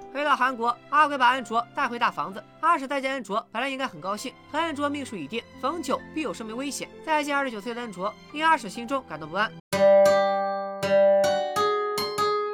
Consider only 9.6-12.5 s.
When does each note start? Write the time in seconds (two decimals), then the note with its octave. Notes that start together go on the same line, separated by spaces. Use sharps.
9.73 G3
10.05 G4
10.83 G3
11.24 F#4
11.56 G#4
11.98 C6
12.18 G#4